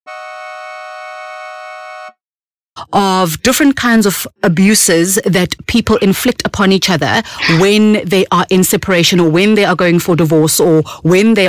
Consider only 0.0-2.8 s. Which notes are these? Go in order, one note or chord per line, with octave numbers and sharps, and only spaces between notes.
D#5 F#5 C#6 E6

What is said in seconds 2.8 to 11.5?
of different kinds of abuses that people inflict upon each other when they are in separation or when they are going for divorce or when they